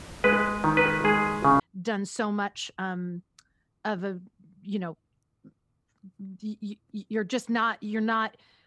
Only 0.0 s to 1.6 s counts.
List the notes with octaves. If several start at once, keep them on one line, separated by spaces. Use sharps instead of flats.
G#3 B4
D#3
B4
G#3 G#4
C#3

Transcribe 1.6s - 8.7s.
done so much um, of a, you know, you're just not, you're not,